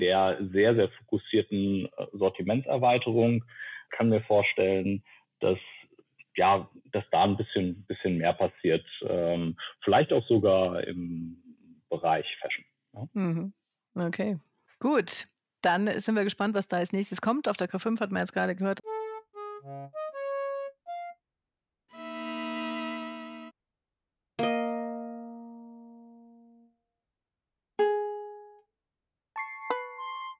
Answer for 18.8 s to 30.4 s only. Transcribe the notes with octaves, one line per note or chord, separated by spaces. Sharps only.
A4
G#4
C#3
D#5
C#5
F5
A#3 D#4 E5 B5
A#3 D#5
G#4
A5 C#6 C7
B4
C6